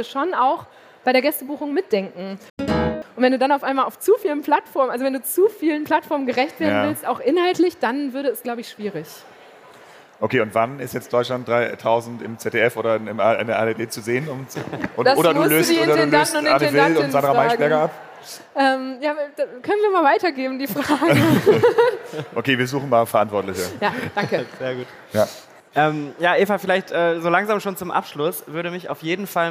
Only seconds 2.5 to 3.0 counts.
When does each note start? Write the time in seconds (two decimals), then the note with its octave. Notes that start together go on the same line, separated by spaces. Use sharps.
2.59 C#4
2.68 D#2 C#3 E3 A3 D#4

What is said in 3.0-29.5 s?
Und wenn du dann auf einmal auf zu vielen Plattformen, also wenn du zu vielen Plattformen gerecht werden Ja. willst, auch inhaltlich, dann würde es, glaube ich, schwierig. Okay, und wann ist jetzt Deutschland 3000 im ZDF oder in, im A- in der ARD zu sehen? Und, und, Das oder du löst, die oder du löst und Anne Will und Sandra fragen. Maischberger ab? Ähm, ja, können wir mal weitergeben, die Frage. Okay, wir suchen mal Verantwortliche. ja, danke. Sehr gut. Ja. Ähm, ja, Eva, vielleicht äh, so langsam schon zum Abschluss würde mich auf jeden Fall